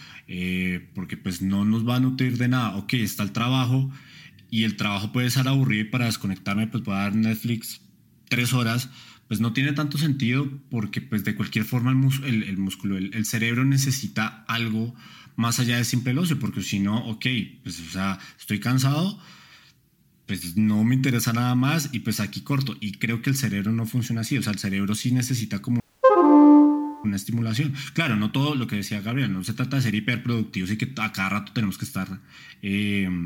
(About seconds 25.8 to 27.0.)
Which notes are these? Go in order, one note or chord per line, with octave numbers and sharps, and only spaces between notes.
C5
G#4
F4
D4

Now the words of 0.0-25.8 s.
eh, porque pues no nos va a nutrir de nada. Ok, está el trabajo y el trabajo puede ser aburrido y para desconectarme pues voy a dar Netflix tres horas, pues no tiene tanto sentido porque pues de cualquier forma el, el, músculo, el, el, cerebro necesita algo más allá de simple el ocio, porque si no, ok, pues o sea, estoy cansado, pues no me interesa nada más y pues aquí corto. Y creo que el cerebro no funciona así, o sea, el cerebro sí necesita como